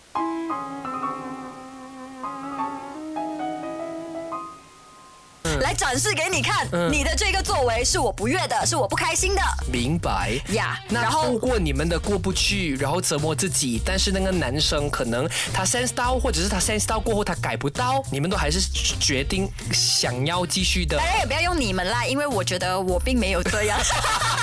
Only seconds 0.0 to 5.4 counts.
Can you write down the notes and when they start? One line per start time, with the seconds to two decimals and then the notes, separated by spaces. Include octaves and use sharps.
0.15 E4 G#5 C6
0.50 C#4 C6 D#6
0.85 C4 E6
0.94 D#6
1.02 C#6 E6
1.54 C4
2.23 C#4 C6 D#6
2.43 E6
2.51 D#6
2.58 A5 C#6
2.93 D#4
3.16 E5 G#5
3.39 D#5 F#5
3.63 E4 D#5
3.79 E5
4.15 E5
4.32 C6 D#6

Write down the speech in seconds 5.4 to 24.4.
来展示给你看，你的这个作为是我不悦的，是我不开心的。明白。呀。那然后透过你们的过不去，然后折磨自己，但是那个男生可能他 sense 到，或者是他 sense 到过后他改不到，你们都还是 决定想要继续的当。然也不要用你们啦，因为我觉得我并没有这样。